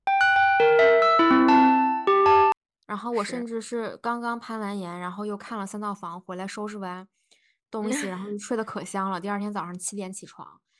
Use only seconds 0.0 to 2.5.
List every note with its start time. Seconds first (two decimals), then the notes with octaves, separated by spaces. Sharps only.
0.07 G5
0.21 F#6
0.36 G5
0.60 A#4
0.79 E5
1.02 E6
1.19 E4
1.31 C4
1.48 A5
2.07 G4
2.26 A5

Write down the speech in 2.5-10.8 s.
然后我甚至是刚刚攀完岩，然后又看了三套房，回来收拾完东西，然后就 睡得可香了。第二天早上七点起床，